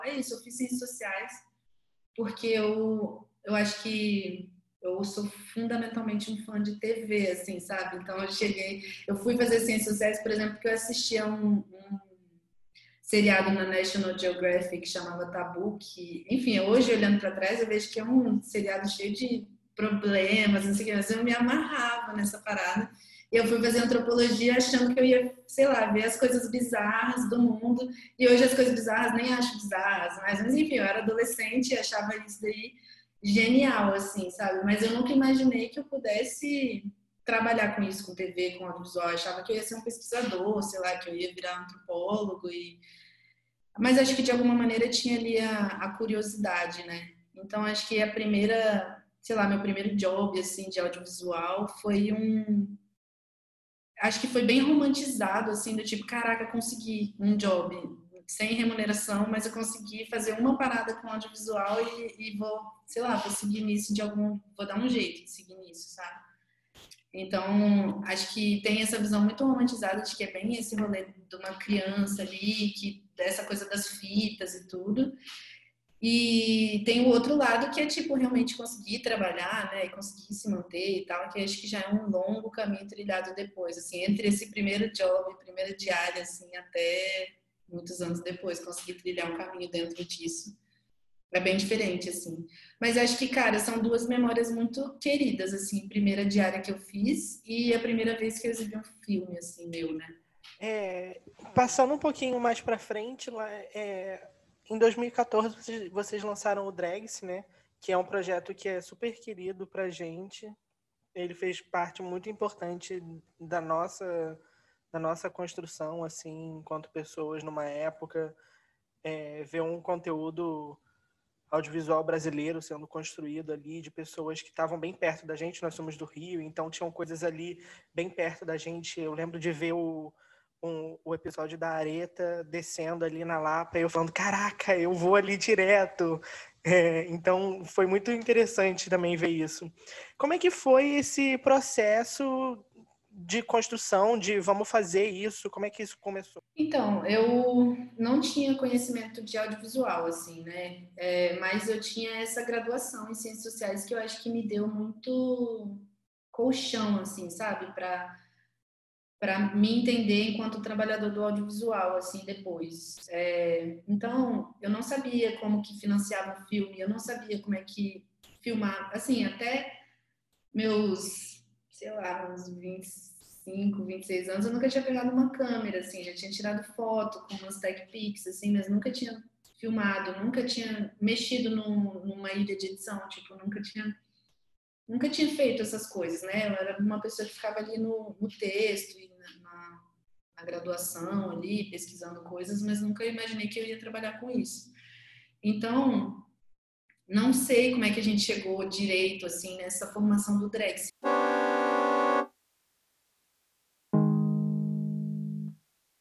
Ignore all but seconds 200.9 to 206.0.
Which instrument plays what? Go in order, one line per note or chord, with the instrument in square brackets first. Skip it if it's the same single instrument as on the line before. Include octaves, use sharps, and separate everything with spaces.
[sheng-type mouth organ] B3 C#4 D4 G4 C5 C#5
[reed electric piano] D#3 G#3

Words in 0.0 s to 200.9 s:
É isso, eu fiz ciências sociais, porque eu, eu acho que eu sou fundamentalmente um fã de TV, assim, sabe? Então eu cheguei, eu fui fazer ciências sociais, por exemplo, porque eu assistia um, um seriado na National Geographic que chamava Tabu, que, enfim, hoje olhando para trás eu vejo que é um seriado cheio de problemas, não sei o que, mas eu me amarrava nessa parada. E eu fui fazer antropologia achando que eu ia, sei lá, ver as coisas bizarras do mundo. E hoje as coisas bizarras nem acho bizarras, mas, mas enfim, eu era adolescente e achava isso daí genial, assim, sabe? Mas eu nunca imaginei que eu pudesse trabalhar com isso, com TV, com audiovisual. Eu achava que eu ia ser um pesquisador, sei lá, que eu ia virar antropólogo. E... Mas acho que de alguma maneira tinha ali a, a curiosidade, né? Então acho que a primeira, sei lá, meu primeiro job assim de audiovisual foi um acho que foi bem romantizado assim, do tipo, caraca, consegui um job sem remuneração, mas eu consegui fazer uma parada com audiovisual e, e vou, sei lá, vou seguir nisso de algum, vou dar um jeito de seguir nisso, sabe? Então, acho que tem essa visão muito romantizada de que é bem esse rolê de uma criança ali, que dessa coisa das fitas e tudo. E tem o outro lado que é tipo realmente conseguir trabalhar, né, e conseguir se manter e tal, que acho que já é um longo caminho trilhado depois, assim, entre esse primeiro job, primeira diária, assim, até muitos anos depois conseguir trilhar um caminho dentro disso. É bem diferente, assim. Mas acho que, cara, são duas memórias muito queridas, assim. Primeira diária que eu fiz e a primeira vez que eu exibi um filme, assim, meu, né? É, passando um pouquinho mais pra frente, lá, é, em 2014 vocês, vocês lançaram o Drags, né? Que é um projeto que é super querido pra gente. Ele fez parte muito importante da nossa, da nossa construção, assim, enquanto pessoas numa época. É, ver um conteúdo audiovisual brasileiro sendo construído ali, de pessoas que estavam bem perto da gente, nós somos do Rio, então tinham coisas ali bem perto da gente. Eu lembro de ver o, um, o episódio da Areta descendo ali na Lapa, e eu falando, caraca, eu vou ali direto. É, então foi muito interessante também ver isso. Como é que foi esse processo de construção, de vamos fazer isso? Como é que isso começou? Então, eu não tinha conhecimento de audiovisual, assim, né? É, mas eu tinha essa graduação em ciências sociais que eu acho que me deu muito colchão, assim, sabe? Para para me entender enquanto trabalhador do audiovisual, assim, depois. É, então, eu não sabia como que financiava um filme, eu não sabia como é que filmar, assim, até meus sei lá, uns 26, 25, 26 anos, eu nunca tinha pegado uma câmera, assim, já tinha tirado foto com umas tech pics, assim, mas nunca tinha filmado, nunca tinha mexido num, numa ilha de edição, tipo, nunca tinha nunca tinha feito essas coisas, né? Eu era uma pessoa que ficava ali no, no texto e na, na, graduação ali, pesquisando coisas, mas nunca imaginei que eu ia trabalhar com isso. Então, não sei como é que a gente chegou direito, assim, nessa formação do Drex.